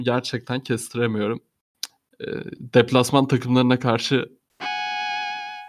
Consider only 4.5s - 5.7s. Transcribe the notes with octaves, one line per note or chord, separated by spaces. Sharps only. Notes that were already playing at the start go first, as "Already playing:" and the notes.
F#5 G#5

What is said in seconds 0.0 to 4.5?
Gerçekten kestiremiyorum. E, deplasman takımlarına karşı